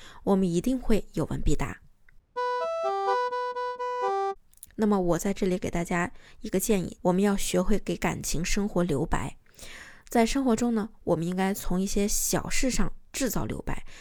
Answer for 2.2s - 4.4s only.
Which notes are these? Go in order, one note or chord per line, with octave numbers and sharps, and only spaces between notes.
B4
E5
G4
B4
B4
B4
B4
G4